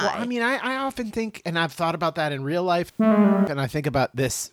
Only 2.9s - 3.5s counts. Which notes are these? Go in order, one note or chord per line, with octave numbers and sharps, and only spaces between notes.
A3
G#3
G3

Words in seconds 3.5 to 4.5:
and I think about this.